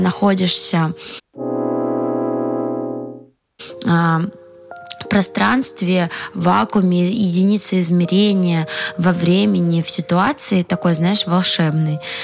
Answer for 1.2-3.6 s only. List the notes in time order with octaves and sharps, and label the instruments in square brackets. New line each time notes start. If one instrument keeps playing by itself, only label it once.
[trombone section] B2 C4 D4 E4 G#4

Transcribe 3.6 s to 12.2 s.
а, пространстве, вакууме, единицы измерения во времени, в ситуации такой, знаешь, волшебный.